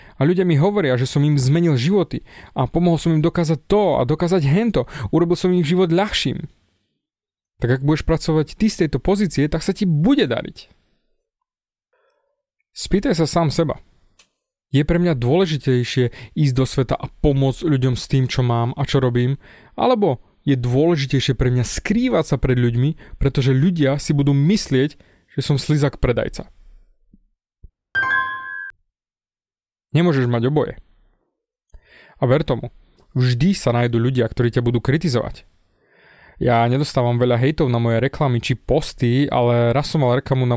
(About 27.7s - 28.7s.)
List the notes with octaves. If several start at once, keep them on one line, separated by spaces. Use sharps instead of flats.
G6
C6
G#6